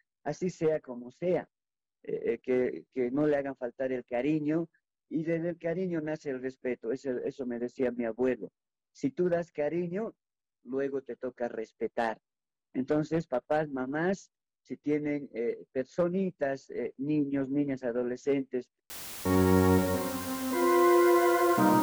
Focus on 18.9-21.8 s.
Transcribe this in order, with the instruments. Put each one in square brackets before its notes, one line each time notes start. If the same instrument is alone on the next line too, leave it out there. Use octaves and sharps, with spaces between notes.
[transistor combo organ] F#2 C#4 A#4
C4
[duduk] F4 [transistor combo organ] B4 C5
[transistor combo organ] C3 G3 A#3 [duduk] D#4